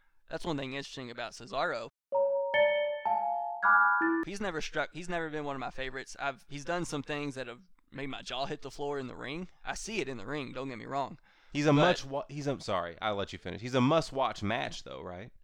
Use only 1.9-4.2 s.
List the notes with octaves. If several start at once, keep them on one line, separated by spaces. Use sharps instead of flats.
C#5 A#5
D5 A5 A6 C#7 G7
F5 G#5 A5
G#5 B5 D6 F6 F#6 G#6
E4 A6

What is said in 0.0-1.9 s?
That's one thing interesting about Cesaro.